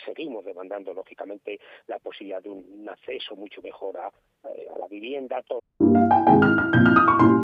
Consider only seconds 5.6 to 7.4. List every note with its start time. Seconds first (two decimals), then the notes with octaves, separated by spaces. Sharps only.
5.80 G2 G3 A#3
5.95 F5
6.11 G5
6.27 G#2 D#3 G#3 C4 G5
6.42 F6
6.58 F6
6.73 A#2 F3 C4 G6
6.86 F6
6.96 D#6
7.08 C#6
7.19 A#2 G3 C#4 C6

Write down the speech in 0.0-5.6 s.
Seguimos demandando, lógicamente, la posibilidad de un acceso mucho mejor eh, a, la vivienda, todo